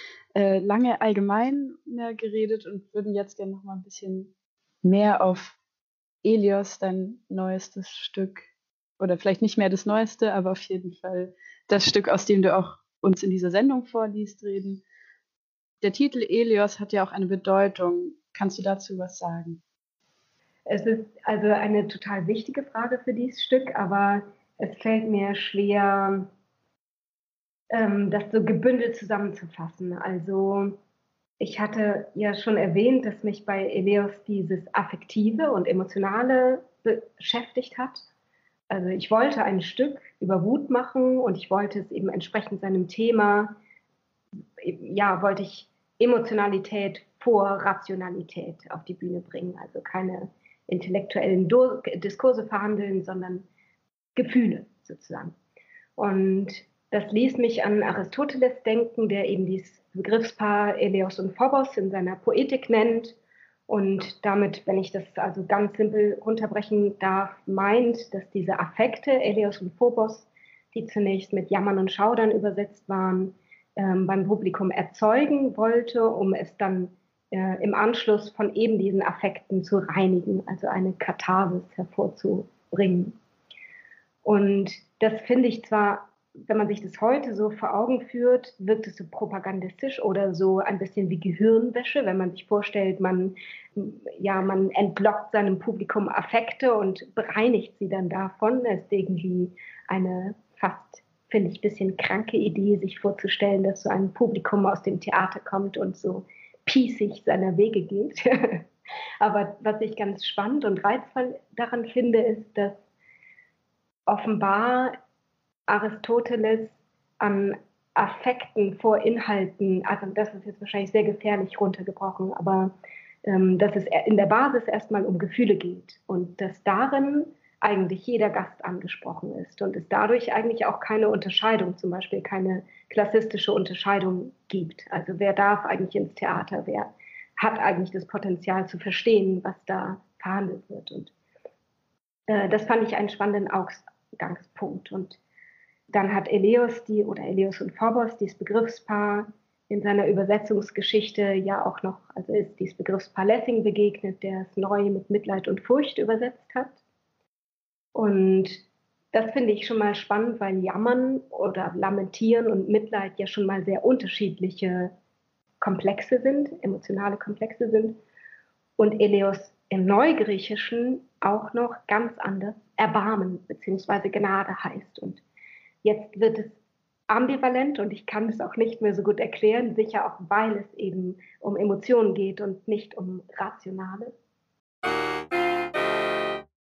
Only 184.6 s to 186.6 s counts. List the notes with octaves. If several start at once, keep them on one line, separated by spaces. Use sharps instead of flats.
D#2 A#2 A#3 F#4 F#5
D2 C4 F4
D2 F3 A3 G4 D#5